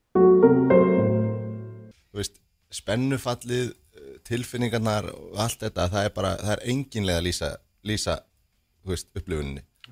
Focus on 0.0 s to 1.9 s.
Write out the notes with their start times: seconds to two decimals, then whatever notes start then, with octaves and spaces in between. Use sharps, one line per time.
0.15 F#3 A3 F#4
0.43 C3 A#4
0.70 F#3 A3 C5
0.97 A2